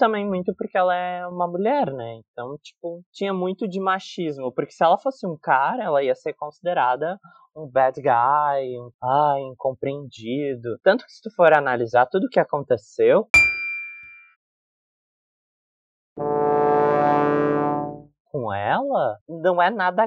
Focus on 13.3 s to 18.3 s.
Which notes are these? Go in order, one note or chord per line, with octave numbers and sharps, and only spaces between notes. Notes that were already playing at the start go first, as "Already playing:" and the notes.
D7
A1 D3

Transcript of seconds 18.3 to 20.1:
com ela, não é nada